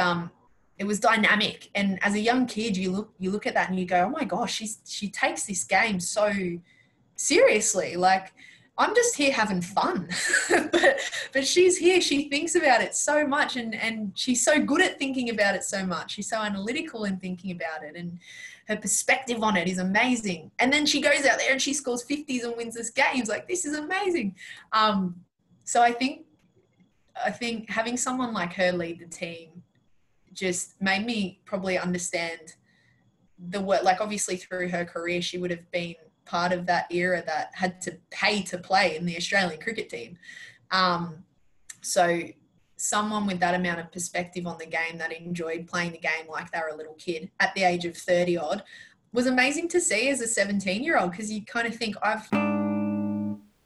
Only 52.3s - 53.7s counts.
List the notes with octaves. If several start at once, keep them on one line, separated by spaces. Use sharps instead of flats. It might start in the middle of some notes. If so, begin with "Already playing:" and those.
G#2 D4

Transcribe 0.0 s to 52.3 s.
Um, it was dynamic, and as a young kid, you look you look at that and you go, "Oh my gosh, she's she takes this game so seriously like i'm just here having fun. But but she's here. She thinks about it so much and and she's so good at thinking about it so much. She's so analytical in thinking about it and her perspective on it is amazing. And then she goes out there and she scores 50s and wins this games like this is amazing. Um so i think i think having someone like her lead the team just made me probably understand the work like obviously through her career she would have been part of that era that had to pay to play in the Australian cricket team. Um, so someone with that amount of perspective on the game that enjoyed playing the game like they were a little kid at the age of 30 odd was amazing to see as a 17 year old because you kind of think I've